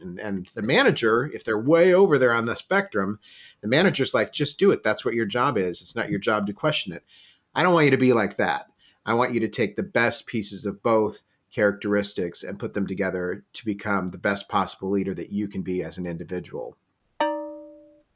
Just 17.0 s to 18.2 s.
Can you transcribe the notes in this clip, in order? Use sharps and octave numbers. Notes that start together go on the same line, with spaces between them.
D#4 D5 A#5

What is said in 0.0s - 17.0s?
And, and the manager, if they're way over there on the spectrum, the manager's like, just do it. That's what your job is. It's not your job to question it. I don't want you to be like that. I want you to take the best pieces of both characteristics and put them together to become the best possible leader that you can be as an individual.